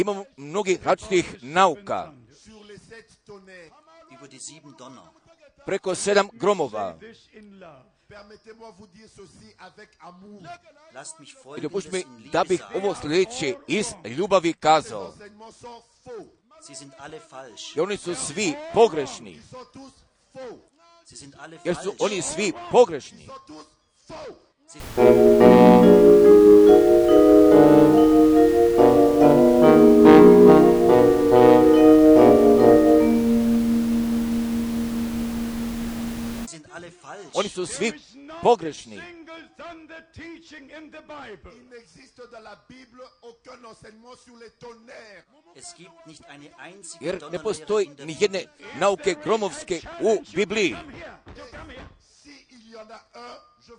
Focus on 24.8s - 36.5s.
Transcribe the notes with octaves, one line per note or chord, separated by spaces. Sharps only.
B2 A#3 F4 G#4 D#5
B2 F#3 A#3 D4
D4 F4 G#4 D5
G#3 D#4 G#4
F4 A#4 D#5 F#5
D#4 G#4 B4 D#5 F#5
D3 G#3 D#4 F#4 A#4
D#4 A#4 F5
F4 A#4 F5
B2 D4 F#4 A#4 D5 F5
D3 B3 F4 B4 D#5 F#5
D#3 A#3 D#4 G#4
D#3 F#3 B3 D4 F4 G#4
D#3 F4 A#4 F5
B2 D4 F#4 A#4
B2 D#4 F#4 A#4
D#4 A#4 D#5 F#5
B2 A#3 D4 G#4 D5 F5
B2 D#4 A#4 D5 F5
A#3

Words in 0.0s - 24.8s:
Imamo mnogih različitih nauka preko sedam gromova. I folgendes mi da bih ovo sljedeće iz ljubavi kazao. I oni su svi pogrešni. Jer su oni svi pogrešni. Sie